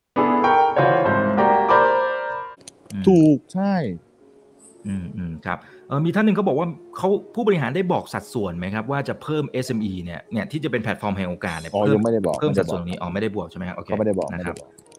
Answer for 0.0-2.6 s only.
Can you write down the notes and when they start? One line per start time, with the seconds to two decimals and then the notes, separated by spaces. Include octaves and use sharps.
0.16 B3 D4 E4 G#4 A4
0.43 A#4 G5 C#6
0.76 E3 F4 F#4 C5 C#5
1.05 C2 G#2 C5
1.37 A#3 F#4 G4 D5 G5 A#5
1.69 A#4 C5 D5 B5 D6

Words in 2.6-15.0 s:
อืมถูกใช่อืมอืมครับเออมีท่านหนึ่งเขาบอกว่า เขาผู้บริหารได้บอกสัดส่วนไหมครับ ว่าจะเพิ่ม SME เนี่ยเนี่ยที่จะเป็นแพลตฟอร์มแห่งโอกาสเนี่ยอ๋อเพิ่ยัมงไม่ได้บอกเพิ่มไม่สัได้ดบส่อวนกตรงนี้อ๋อไม่ได้บวกใช่ไหมครับโอเคเขาไม่ได้บอกนะไม่ครัได้บบอก